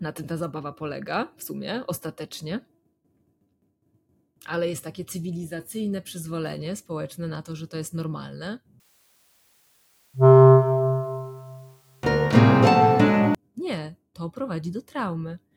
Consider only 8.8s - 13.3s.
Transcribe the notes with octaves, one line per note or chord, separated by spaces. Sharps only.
C3
D2 A#4
A2 C3 G3 A#3 C4 G#4
F3 A4 F5 F#5 A5
F#3 G#3 D4